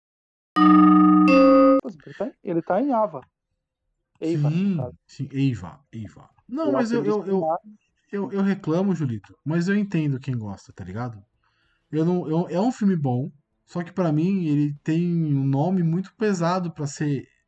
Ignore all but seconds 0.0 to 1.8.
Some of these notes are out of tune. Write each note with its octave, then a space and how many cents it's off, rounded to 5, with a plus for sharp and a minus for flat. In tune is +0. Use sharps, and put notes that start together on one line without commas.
F#3 +0 D#4 -35 D#6 +0
C#4 +0 C5 +20 D#6 +0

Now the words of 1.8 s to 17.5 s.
Por exemplo, ele tá em, ele tá em Ava. No sim, sim, Eva, Eva. Não, Eu mas eu, eu, eu, eu, eu reclamo, Julito, mas eu entendo quem gosta, tá ligado? Eu não, eu, é um filme bom, só que pra mim ele tem um nome muito pesado pra ser